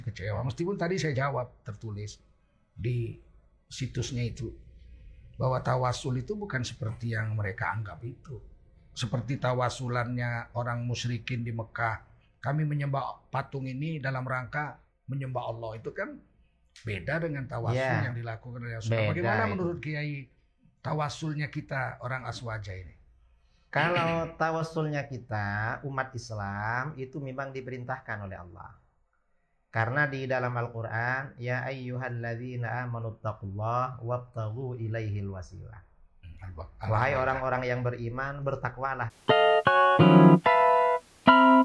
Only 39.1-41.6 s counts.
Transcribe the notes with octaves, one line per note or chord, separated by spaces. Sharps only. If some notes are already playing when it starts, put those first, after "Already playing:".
A4 D#5 F5
F#4 C#5 G#5 C#6 F#6
D#3 F3 F#3 C#4 E4
B4 E5 F5 A5
C4 E5 A#5 B5 F6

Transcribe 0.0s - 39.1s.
kecewa. Meskipun tadi saya jawab tertulis di situsnya itu bahwa tawasul itu bukan seperti yang mereka anggap itu. Seperti tawasulannya orang musyrikin di Mekah. Kami menyembah patung ini dalam rangka menyembah Allah itu kan beda dengan tawasul Ya. yang dilakukan oleh Rasulullah. Bagaimana itu. menurut Kiai tawasulnya kita orang Aswaja ini? Kalau tawasulnya kita umat Islam itu memang diperintahkan oleh Allah. Karena di dalam Al-Qur'an ya ayyuhalladzina amanu taqullaha wabtaghu ilaihil wasilah. Wahai orang-orang yang beriman bertakwalah